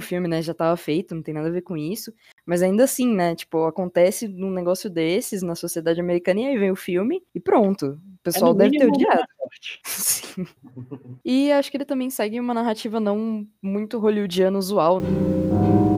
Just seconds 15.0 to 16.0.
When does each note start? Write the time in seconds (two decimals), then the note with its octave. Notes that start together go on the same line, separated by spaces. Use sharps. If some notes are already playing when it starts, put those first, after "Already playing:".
Already playing: F#2 D#3 G3 C4
15.50 A#1 G#2 E3 G3